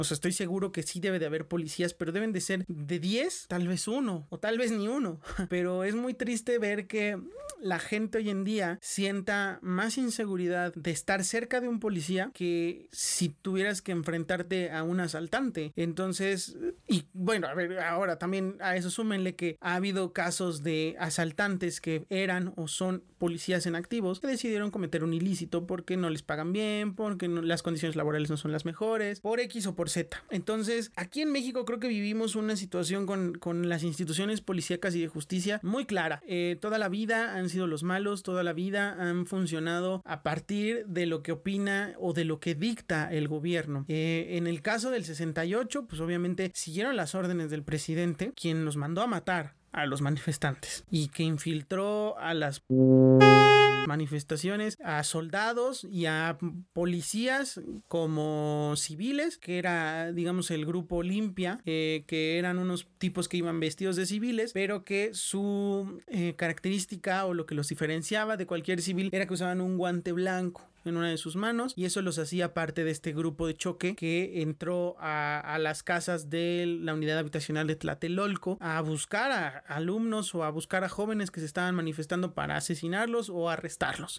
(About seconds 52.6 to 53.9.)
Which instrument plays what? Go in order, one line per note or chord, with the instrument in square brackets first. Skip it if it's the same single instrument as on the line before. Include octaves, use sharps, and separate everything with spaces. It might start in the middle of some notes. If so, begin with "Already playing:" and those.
[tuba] C3
[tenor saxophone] G#4